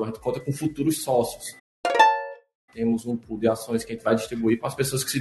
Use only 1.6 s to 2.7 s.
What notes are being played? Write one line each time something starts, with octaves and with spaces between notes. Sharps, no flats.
A#4 C#5 F5 A5